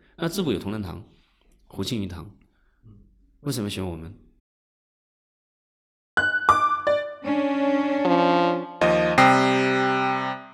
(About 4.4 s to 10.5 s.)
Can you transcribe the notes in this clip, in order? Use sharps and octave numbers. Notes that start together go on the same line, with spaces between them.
F#6
D6
D5
C#4 D4
F3
D#2 F3 D#5
C3 G3 G5 D#6 A#6 C7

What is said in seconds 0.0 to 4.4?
那滋补有同仁堂、胡庆余堂，为什么选我们？